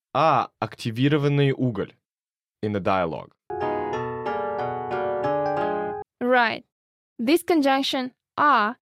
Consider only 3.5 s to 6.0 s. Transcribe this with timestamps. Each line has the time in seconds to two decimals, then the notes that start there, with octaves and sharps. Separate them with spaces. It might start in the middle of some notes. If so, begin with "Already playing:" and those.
Already playing: F4 F#4 G#4 F5 F#5 G#5
3.61 D#3 G#3 B3 D#4 G#4 G#5
3.93 B2 A4 A5
4.26 G3 A#3 G#4 G#5
4.58 B2 F#4 F#5
4.91 G3 A#3 F#4 F#5
5.23 D3 G#4 G#5
5.46 G5
5.57 F3 G#3 G#4 G#5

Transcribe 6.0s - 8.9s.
Right. This conjunction а